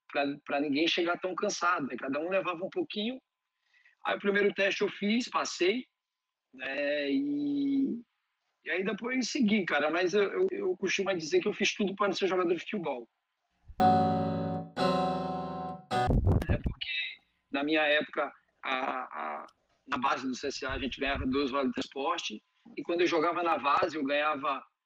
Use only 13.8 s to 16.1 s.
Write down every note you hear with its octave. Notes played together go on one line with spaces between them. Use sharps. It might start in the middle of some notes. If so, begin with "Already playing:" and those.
Already playing: A1 G2 F#3 B3
E2 C3 F#3 C4
B2 G3 B3 D4